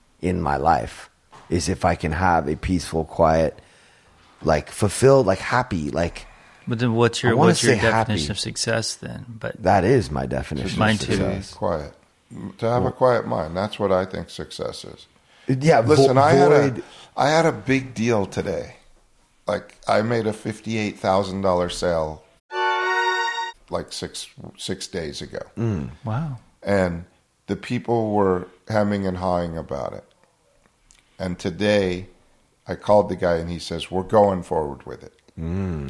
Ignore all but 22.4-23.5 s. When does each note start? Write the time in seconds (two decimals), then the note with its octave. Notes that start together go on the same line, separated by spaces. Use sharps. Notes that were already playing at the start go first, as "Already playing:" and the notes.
22.51 F#4 A#4 D5 A5 F#6
22.81 A#5 A#6